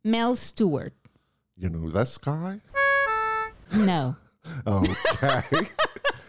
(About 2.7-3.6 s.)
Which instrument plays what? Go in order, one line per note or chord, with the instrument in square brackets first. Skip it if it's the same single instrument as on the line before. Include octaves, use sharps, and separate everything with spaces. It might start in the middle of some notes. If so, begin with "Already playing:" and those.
[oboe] C#5
A4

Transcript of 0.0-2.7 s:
Mel Stuart. You know this guy?